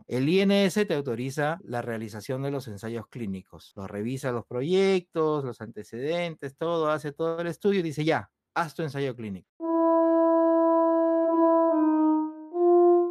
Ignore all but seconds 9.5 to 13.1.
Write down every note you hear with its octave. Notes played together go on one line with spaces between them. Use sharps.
E4
E4
D#4
F4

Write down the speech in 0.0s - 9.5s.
El INS te autoriza la realización de los ensayos clínicos. Lo revisa los proyectos, los antecedentes, todo, hace todo el estudio y dice ya, haz tu ensayo clínico.